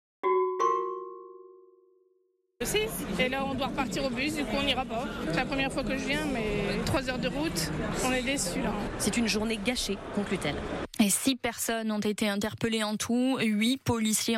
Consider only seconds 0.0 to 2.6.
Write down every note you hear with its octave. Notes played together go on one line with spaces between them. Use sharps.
F#4 G4
F4 G4 A#4 C6 C#6